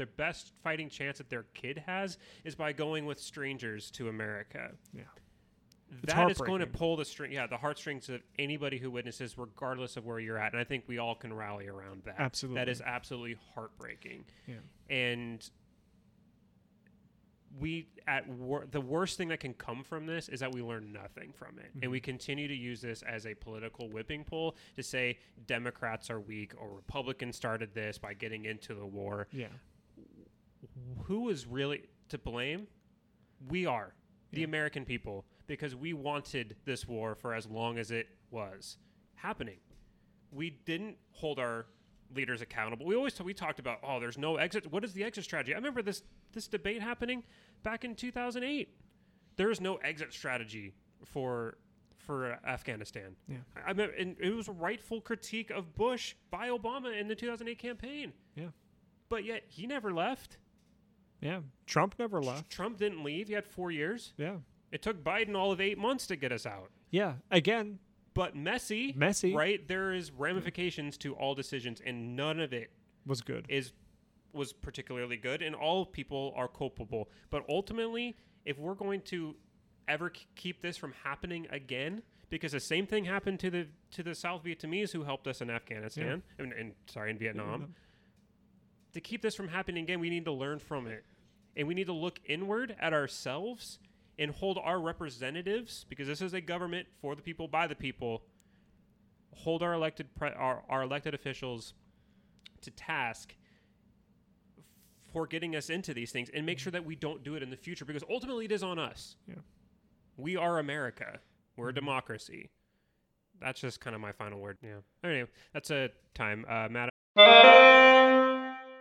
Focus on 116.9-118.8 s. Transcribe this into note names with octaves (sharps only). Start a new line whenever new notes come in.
G#3
A#3
C4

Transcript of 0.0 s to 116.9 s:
their best fighting chance that their kid has is by going with strangers to America. Yeah. That is going to pull the string, yeah, the heartstrings of anybody who witnesses, regardless of where you're at. And I think we all can rally around that. Absolutely. that is absolutely heartbreaking. Yeah. And we at wor- the worst thing that can come from this is that we learn nothing from it, and we mm-hmm. continue to use this as a political whipping pole to say Democrats are weak or Republicans started this by getting into the war Yeah. who is really to blame? We are the American people because we wanted this war for as long as it was happening. We didn't hold our leaders accountable. We always we talked about oh, there's no exit. What is the exit strategy? I remember this this debate happening back in 2008. There is no exit strategy for for Afghanistan. Yeah. I I remember, and it was a rightful critique of Bush by Obama in the 2008 campaign. Yeah. But yet he never left. Yeah. Trump never left. Trump didn't leave. He had four years. Yeah. It took Biden all of eight months to get us out. Yeah. Again, But messy, Messy. right? There is ramifications to all decisions, and none of it was good. is was particularly good, and all people are culpable. But ultimately, if we're going to ever keep this from happening again, because the same thing happened to the to the South Vietnamese who helped us in Afghanistan, and, and sorry, in Vietnam. To keep this from happening again, we need to learn from it, and we need to look inward at ourselves and hold our representatives, because this is a government for the people by the people. Hold our elected pre- our, our elected officials to task for getting us into these things and make sure that we don't do it in the future because ultimately it is on us. Yeah. We are America. We're a democracy. That's just kind of my final word. Yeah. Anyway, that's a time, uh, Matt.